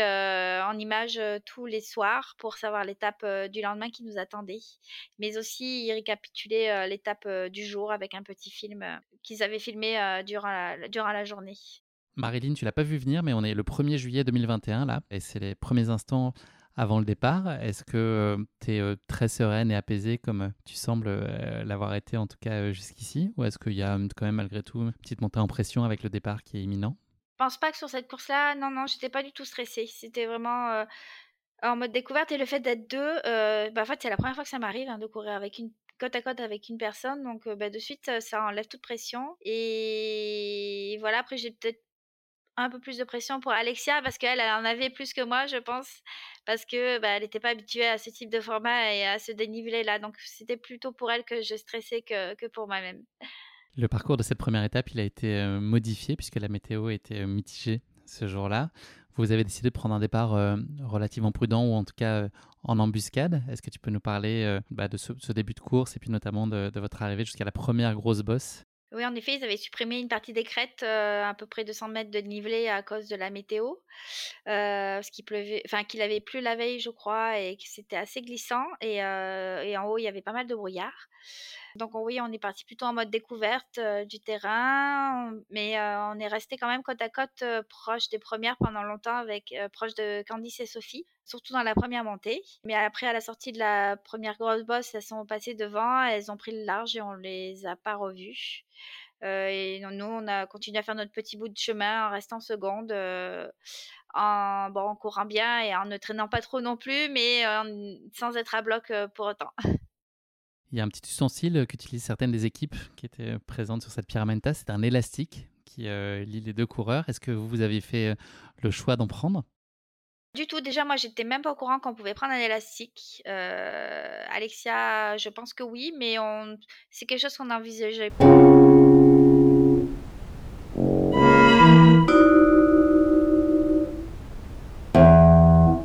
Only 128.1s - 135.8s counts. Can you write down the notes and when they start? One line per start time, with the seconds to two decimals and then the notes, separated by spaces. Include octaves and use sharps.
128.20 C#3 C4 C#4 F4 F#4
130.75 F#1
131.15 C#2 A#3 B5
131.60 E3
132.08 D#4 E4 F#4 C5 D5
134.95 E2